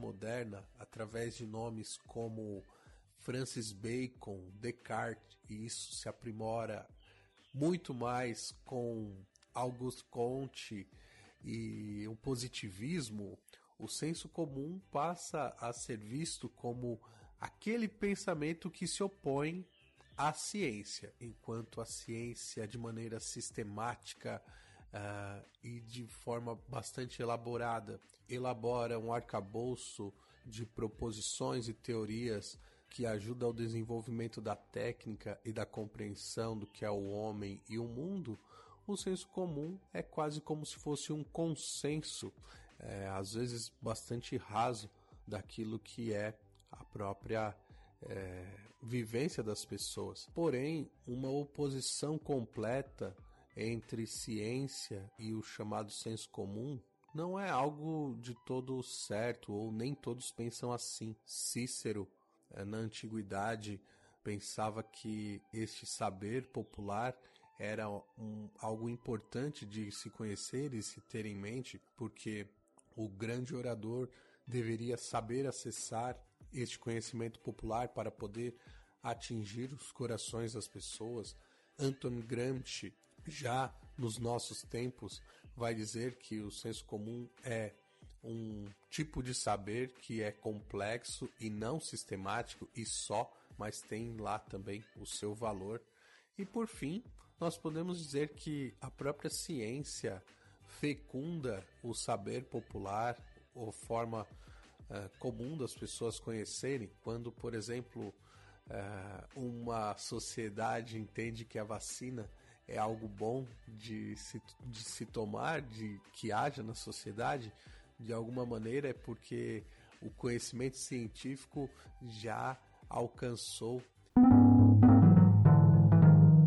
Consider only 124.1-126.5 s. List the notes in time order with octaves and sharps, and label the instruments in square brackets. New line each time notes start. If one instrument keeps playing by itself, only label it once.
[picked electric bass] B3
C4
G#2 B3 C#4
G#2
B3
G#2 A#3 C4
E3 F#3
G#2 E3 F#3
G#2 D3 E3
G#2
E3
G#2 D#3 F3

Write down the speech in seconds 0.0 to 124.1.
moderna, através de nomes como Francis Bacon, Descartes, e isso se aprimora muito mais com Auguste Comte e o positivismo, o senso comum passa a ser visto como aquele pensamento que se opõe à ciência, enquanto a ciência, de maneira sistemática uh, e de forma bastante elaborada, elabora um arcabouço de proposições e teorias que ajuda ao desenvolvimento da técnica e da compreensão do que é o homem e o mundo, o senso comum é quase como se fosse um consenso é, às vezes bastante raso daquilo que é a própria é, vivência das pessoas. Porém, uma oposição completa entre ciência e o chamado senso comum não é algo de todo certo, ou nem todos pensam assim. Cícero, é, na antiguidade, pensava que este saber popular era um, algo importante de se conhecer e se ter em mente, porque o grande orador deveria saber acessar este conhecimento popular para poder atingir os corações das pessoas. Anton Gramsci, já nos nossos tempos, vai dizer que o senso comum é um tipo de saber que é complexo e não sistemático e só, mas tem lá também o seu valor. E por fim, nós podemos dizer que a própria ciência fecunda o saber popular ou forma uh, comum das pessoas conhecerem, quando, por exemplo, uh, uma sociedade entende que a vacina é algo bom de se, de se tomar, de que haja na sociedade, de alguma maneira é porque o conhecimento científico já alcançou